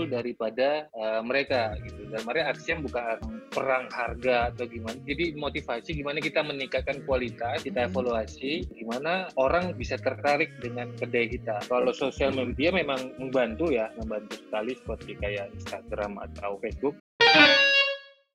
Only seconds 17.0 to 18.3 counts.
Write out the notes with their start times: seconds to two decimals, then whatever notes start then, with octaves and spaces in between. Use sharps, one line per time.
17.21 A#4
17.27 G5
17.33 D#4
17.39 D4
17.45 C#5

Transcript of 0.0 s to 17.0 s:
daripada uh, mereka gitu. Dan mereka aksinya bukan perang harga atau gimana. Jadi motivasi gimana kita meningkatkan kualitas, kita Mhm. evaluasi gimana orang bisa tertarik dengan kedai kita. Kalau sosial media memang membantu ya, membantu sekali seperti kayak Instagram atau Facebook.